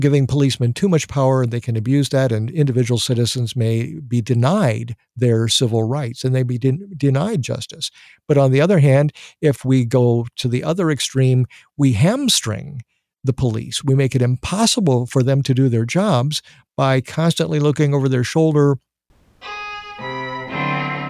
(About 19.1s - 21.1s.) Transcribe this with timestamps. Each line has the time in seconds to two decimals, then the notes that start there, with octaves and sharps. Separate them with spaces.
19.41 G#4
19.99 C3 B5
20.48 D3 F#3 B3 C4 E4 F4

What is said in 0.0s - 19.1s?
giving policemen too much power and they can abuse that, and individual citizens may be denied their civil rights and they be de- denied justice. But on the other hand, if we go to the other extreme, we hamstring the police. We make it impossible for them to do their jobs by constantly looking over their shoulder